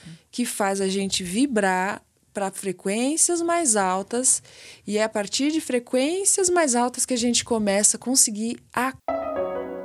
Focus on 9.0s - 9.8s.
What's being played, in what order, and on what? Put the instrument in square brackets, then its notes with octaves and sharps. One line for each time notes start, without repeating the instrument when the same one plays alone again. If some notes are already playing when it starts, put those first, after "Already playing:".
[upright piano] C#4 E5
D#5
F#3 C#5
B4
C#4